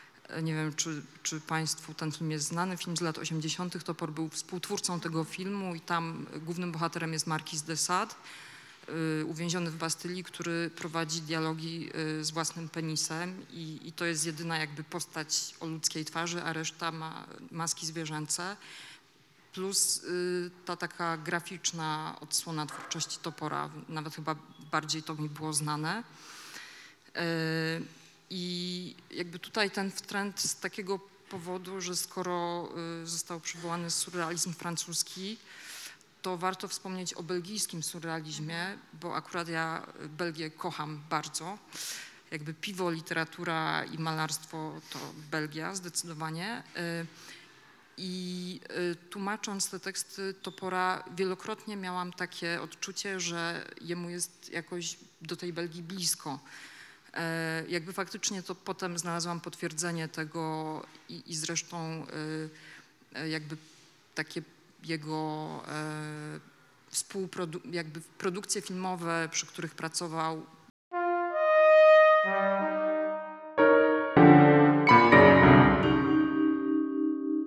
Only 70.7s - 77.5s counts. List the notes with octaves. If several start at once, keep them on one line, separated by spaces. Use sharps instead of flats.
F4
D#5
G3
D#4
D#4 A#4 C#5
D3 F3 C#4 G4 F#5
A#2 B5 C#7
F#2 C#3 D#4 D5 A#6 D7
C2 F#2 D3
C#4 D#4 G4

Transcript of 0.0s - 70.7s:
E, Nie wiem, czy, czy Państwu ten film jest znany. Film z lat 80. Topor był współtwórcą tego filmu i tam głównym bohaterem jest Markiz de Sade y, uwięziony w Bastylii, który prowadzi dialogi y, z własnym penisem i, i to jest jedyna jakby postać o ludzkiej twarzy, a reszta ma maski zwierzęce. Plus y, ta taka graficzna odsłona twórczości Topora, nawet chyba bardziej to mi było znane. Y, I jakby tutaj ten trend z takiego powodu, że skoro y, został przywołany surrealizm francuski, to warto wspomnieć o belgijskim surrealizmie, bo akurat ja Belgię kocham bardzo. Jakby piwo, literatura i malarstwo to Belgia zdecydowanie. I y, tłumacząc te teksty Topora, wielokrotnie miałam takie odczucie, że jemu jest jakoś do tej Belgii blisko. E, Jakby faktycznie to potem znalazłam potwierdzenie tego i, i zresztą y, y, jakby takie jego e, współprodu- jakby produkcje filmowe, przy których pracował,